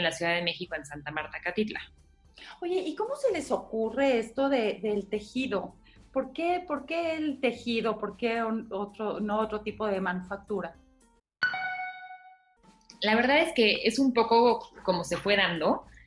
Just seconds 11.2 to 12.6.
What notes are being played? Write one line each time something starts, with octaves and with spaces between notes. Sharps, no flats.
F#6
F#5
F#5